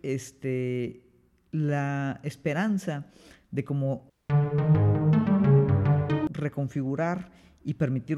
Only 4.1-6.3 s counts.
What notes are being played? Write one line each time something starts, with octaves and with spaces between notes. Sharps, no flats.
D3
D#3
G#2
D#3
A3
G3
C#3
G2
D3
D#4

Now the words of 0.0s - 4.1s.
este, la esperanza de cómo